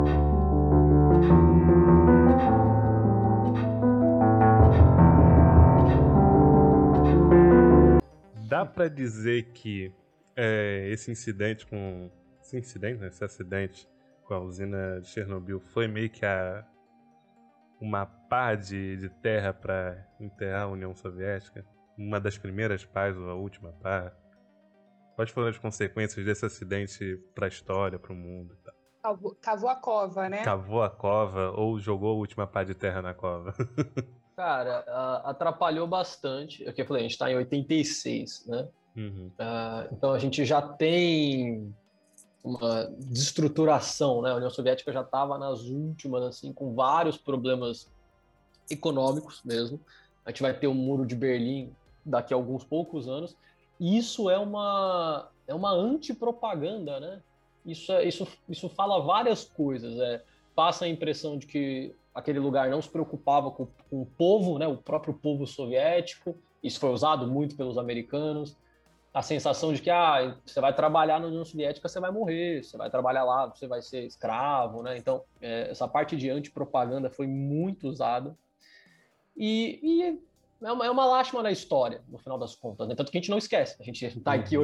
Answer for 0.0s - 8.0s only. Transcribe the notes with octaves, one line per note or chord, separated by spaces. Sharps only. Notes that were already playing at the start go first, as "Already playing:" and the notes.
Already playing: D2
D2
G3
D3
D2
D3
F3
E2
F3
F3
E2
B3
C4
A2
A2
A2
G3
A2
B3
E4
B3
E4
A2
A2
F1
F1
E2
F1
F1
F1
D2
D3
G3
D3
G3
D3
D2
F3
F3
B3
D2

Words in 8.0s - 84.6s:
dá para dizer que é, esse incidente com. Esse incidente, né, esse acidente com a usina de Chernobyl foi meio que a, uma pá de, de terra para enterrar a União Soviética? Uma das primeiras pás ou a última pá? Quais foram as consequências desse acidente para a história, para o mundo tal? Cavou, cavou a cova, né? Cavou a cova ou jogou a última pá de terra na cova? Cara, atrapalhou bastante. Aqui eu falei, a gente está em 86, né? Uhum. Uh, então a gente já tem uma destruturação, né? A União Soviética já estava nas últimas, assim, com vários problemas econômicos mesmo. A gente vai ter o Muro de Berlim daqui a alguns poucos anos. E isso é uma é uma antipropaganda, né? Isso, é, isso, isso fala várias coisas. É, passa a impressão de que aquele lugar não se preocupava com, com, o povo, né, o próprio povo soviético. Isso foi usado muito pelos americanos. A sensação de que ah, você vai trabalhar na União Soviética, você vai morrer, você vai trabalhar lá, você vai ser escravo, né? Então, é, essa parte de antipropaganda foi muito usada. E, e é, uma, é uma lástima na história, no final das contas. Né? Tanto que a gente não esquece. A gente está aqui uhum.